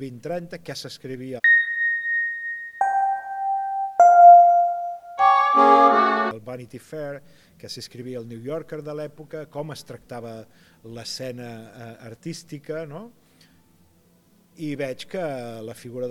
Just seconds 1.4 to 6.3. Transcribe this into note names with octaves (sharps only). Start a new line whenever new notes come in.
A#6
G5
F5
C#5 G5 G#5 D6
A#3 C#4 G#4
A3 F#4